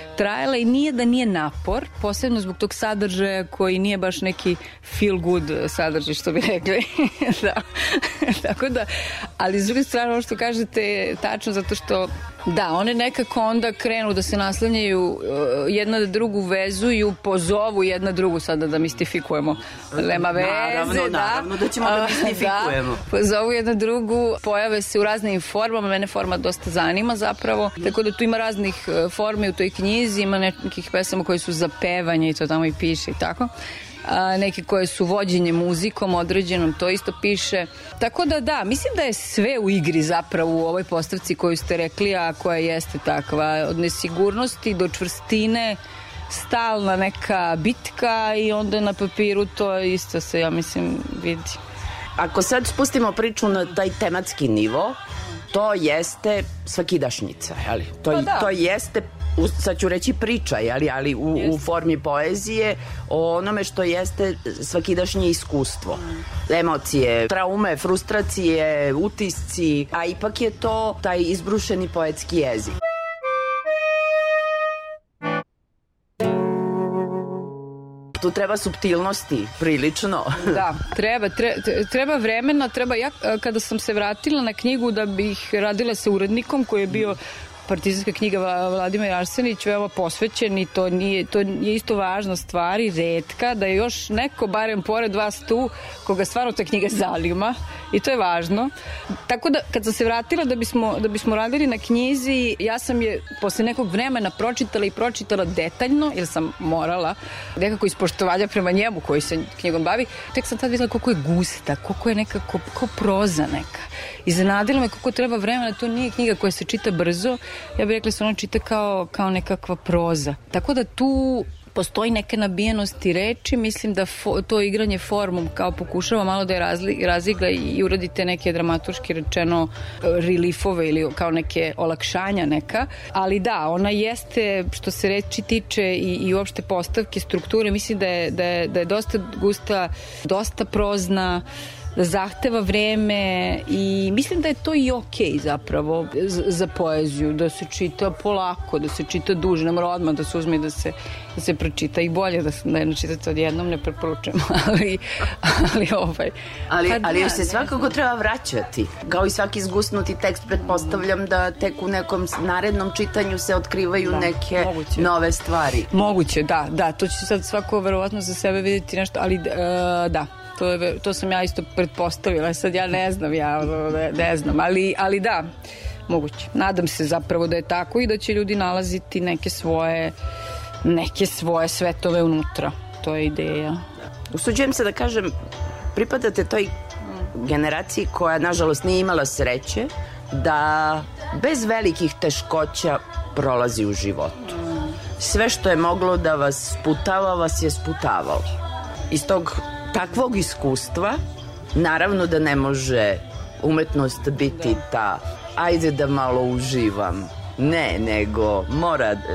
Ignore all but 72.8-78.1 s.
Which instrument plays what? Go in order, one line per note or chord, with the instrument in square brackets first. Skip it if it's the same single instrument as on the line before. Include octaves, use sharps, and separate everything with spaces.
[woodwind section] E5
C5 D6
D#5
A2 E3 A3 D4
[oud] C#3 A3 [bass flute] F#3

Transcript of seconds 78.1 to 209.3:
Tu treba subtilnosti, prilično. Da, treba, tre, treba vremena, treba ja kada sam se vratila na knjigu da bih radila sa urednikom koji je bio partizanska knjiga Vla- Vladimir Arsenić veoma posvećen i to nije, to je isto važna stvar i redka da je još neko barem pored vas tu koga stvarno ta knjiga zanima i to je važno. Tako da kad sam se vratila da bismo, da bismo radili na knjizi ja sam je posle nekog vremena pročitala i pročitala detaljno jer sam morala nekako iz poštovanja prema njemu koji se knjigom bavi tek sam tad videla koliko je gusta koliko je nekako kao proza neka iznenadilo me koliko treba vremena to nije knjiga koja se čita brzo. Ja bih rekla da se ona čita kao, kao nekakva proza. Tako da tu postoji neke nabijenosti reči, mislim da fo, to igranje formom kao pokušava malo da je razli, razigla i uradite neke dramaturški rečeno e, reliefove ili kao neke olakšanja neka, ali da, ona jeste što se reči tiče i, i uopšte postavke strukture, mislim da je, da je, da je dosta gusta, dosta prozna, da zahteva vreme i mislim da je to i okej zapravo z- za poeziju, da se čita polako, da se čita duže, ne mora odmah da se uzme i da se, da se pročita i bolje da, se- da je načitate odjednom, ne preporučujem, ali, ali ovaj... Ali, pa ali da, se ne svakako treba vraćati. Kao i svaki zgusnuti tekst, pretpostavljam da tek u nekom narednom čitanju se otkrivaju Da, neke moguće. nove stvari. Moguće, da, da, to će sad svako verovatno za sebe vidjeti nešto, ali e, da, to, je, to sam ja isto pretpostavila, sad ja ne znam, ja ne, ne znam, ali, ali da, moguće. Nadam se zapravo da je tako i da će ljudi nalaziti neke svoje, neke svoje svetove unutra. To je ideja. Usuđujem se da kažem, pripadate toj generaciji koja, nažalost, nije imala sreće da bez velikih teškoća prolazi u životu. Sve što je moglo da vas sputava, vas je sputavalo. Iz tog takvog iskustva, naravno da ne može umetnost biti ta ajde da malo uživam. Ne, nego mora,